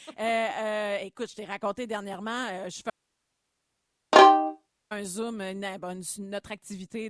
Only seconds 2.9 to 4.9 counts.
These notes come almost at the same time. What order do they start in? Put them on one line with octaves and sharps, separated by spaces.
D#4 F4 G4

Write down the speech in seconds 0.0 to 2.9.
Euh, euh, écoute, je t'ai raconté dernièrement, euh, je fais